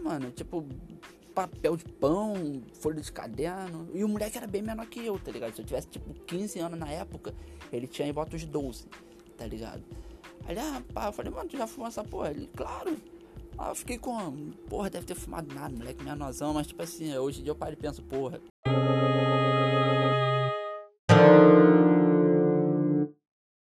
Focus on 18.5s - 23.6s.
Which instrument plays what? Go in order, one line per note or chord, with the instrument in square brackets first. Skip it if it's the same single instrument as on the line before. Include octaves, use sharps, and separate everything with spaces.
[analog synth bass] C3 [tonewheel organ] C4 C#4 A4 [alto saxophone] G#4 [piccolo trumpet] D#5
[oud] D3 D#3 F3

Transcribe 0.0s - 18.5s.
mano, tipo, papel de pão, folha de caderno. E o moleque era bem menor que eu, tá ligado? Se eu tivesse, tipo, 15 anos na época, ele tinha aí bota os 12, tá ligado? Aí, ah, pá, eu falei, mano, tu já fumou essa porra? Ele, claro. Aí eu fiquei com, porra, deve ter fumado nada, moleque menorzão, mas tipo assim, hoje em dia eu paro e penso, porra,